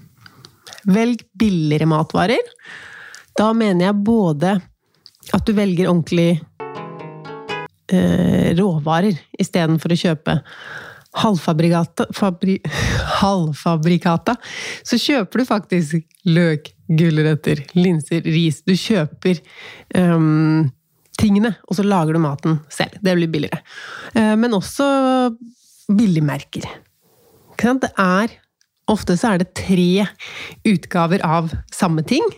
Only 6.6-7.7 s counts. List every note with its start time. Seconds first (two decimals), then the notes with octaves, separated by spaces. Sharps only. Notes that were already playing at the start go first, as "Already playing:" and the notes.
Already playing: C#3 F#4 A4
6.75 E3 G#3
6.99 D#3
7.25 A3 C#4
7.48 D#3 G#4 B4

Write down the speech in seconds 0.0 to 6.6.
Velg billigere matvarer. Da mener jeg både at du velger ordentlig